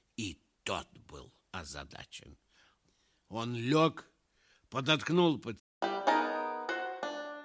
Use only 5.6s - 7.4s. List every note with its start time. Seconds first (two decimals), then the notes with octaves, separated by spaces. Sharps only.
5.82 G3 G4
6.07 B3 D#4 G#4 A#4 A5
6.69 F#4 C5
7.03 D4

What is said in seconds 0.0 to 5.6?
и тот был озадачен. Он лег, подоткнул под